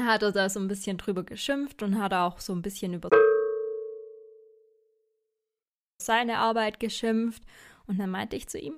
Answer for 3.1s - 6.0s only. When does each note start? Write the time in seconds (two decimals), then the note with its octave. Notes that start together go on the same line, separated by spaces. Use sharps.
3.12 A4 A#4 C#5 C#6